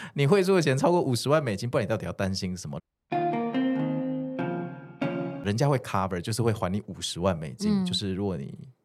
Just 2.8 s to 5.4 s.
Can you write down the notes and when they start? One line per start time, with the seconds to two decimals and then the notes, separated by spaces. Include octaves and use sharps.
3.12 D#2 D#3 F4
3.33 A#3
3.54 C4
3.75 D#2 D#3
4.39 D#2 C#3 F3
5.01 D#2 C#3 F3 C#4